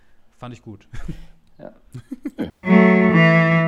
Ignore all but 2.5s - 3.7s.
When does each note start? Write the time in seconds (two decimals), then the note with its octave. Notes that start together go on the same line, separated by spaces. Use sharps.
2.65 F#3 A3
3.12 E3